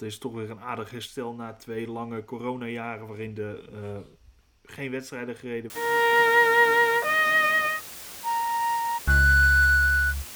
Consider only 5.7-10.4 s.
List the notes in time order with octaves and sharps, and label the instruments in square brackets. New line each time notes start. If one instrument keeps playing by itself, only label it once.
[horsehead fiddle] A#4
D#5
[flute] A#5
[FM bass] C#2 [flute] F#6